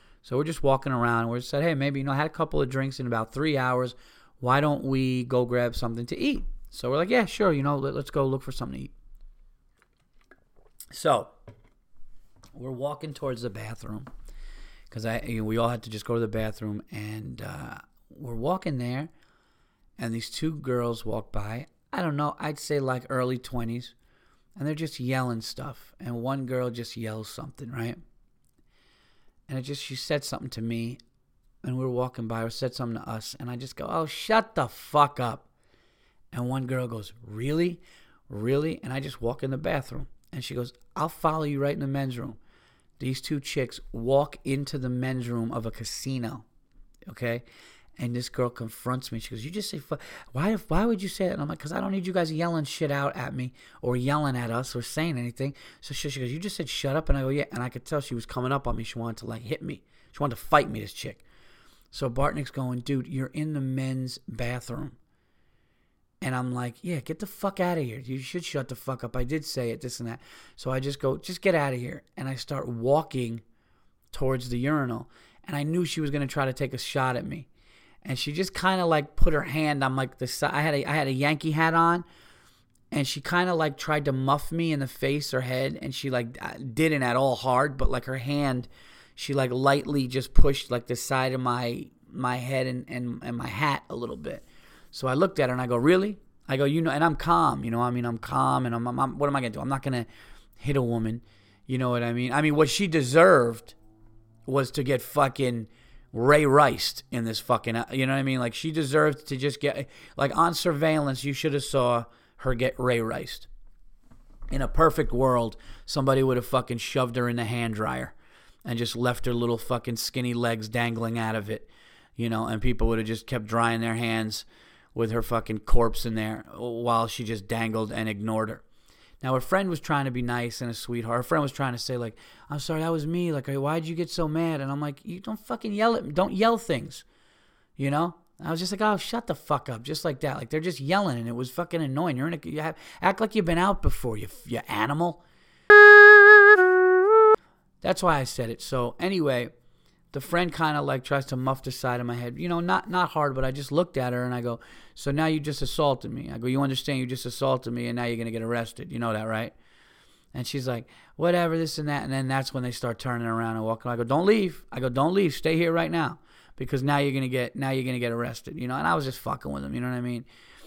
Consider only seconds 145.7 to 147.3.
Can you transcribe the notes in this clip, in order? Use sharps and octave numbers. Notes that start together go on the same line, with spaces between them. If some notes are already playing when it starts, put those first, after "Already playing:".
Already playing: G#4
F#4
A4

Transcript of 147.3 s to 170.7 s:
That's why I said it. So anyway, the friend kind of like tries to muff the side of my head. You know, not not hard, but I just looked at her and I go, "So now you just assaulted me." I go, "You understand? You just assaulted me, and now you're gonna get arrested. You know that, right?" And she's like, "Whatever, this and that." And then that's when they start turning around and walking. I go, "Don't leave." I go, "Don't leave. Stay here right now, because now you're gonna get now you're gonna get arrested." You know. And I was just fucking with them. You know what I mean?